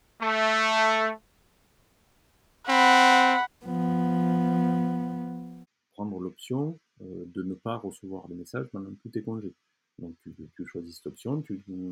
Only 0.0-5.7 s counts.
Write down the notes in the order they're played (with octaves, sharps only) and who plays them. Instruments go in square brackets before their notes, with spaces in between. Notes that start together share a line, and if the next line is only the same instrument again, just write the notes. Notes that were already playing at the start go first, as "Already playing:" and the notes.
[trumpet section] A3
[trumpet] C4 [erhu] F#5 [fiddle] B5
[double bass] F3 B3